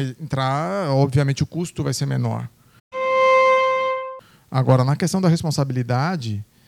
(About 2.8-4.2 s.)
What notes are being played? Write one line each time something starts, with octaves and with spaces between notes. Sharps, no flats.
C5